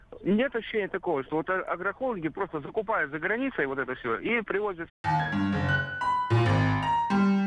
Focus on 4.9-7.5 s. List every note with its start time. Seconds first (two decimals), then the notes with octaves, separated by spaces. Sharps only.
5.04 D#2
5.19 G#6
5.32 G2
5.52 F#1
5.69 F#6
6.01 B5
6.30 A#2
6.46 G#1
6.83 A#5
7.10 G3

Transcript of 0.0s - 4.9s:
Нет ощущения такого, что вот агрохолдинги просто закупают за границей вот это все и привозят